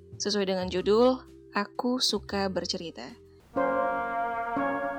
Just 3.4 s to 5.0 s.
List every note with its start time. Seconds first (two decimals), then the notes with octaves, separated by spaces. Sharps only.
3.56 A#3 C#4 C5
4.57 C#4 C#5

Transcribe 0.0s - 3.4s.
Sesuai dengan judul, Aku suka bercerita